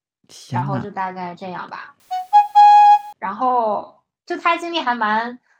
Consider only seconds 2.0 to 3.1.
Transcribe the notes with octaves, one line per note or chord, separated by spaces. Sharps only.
F#5
G#5
G#5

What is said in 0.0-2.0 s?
然后就大概这样吧。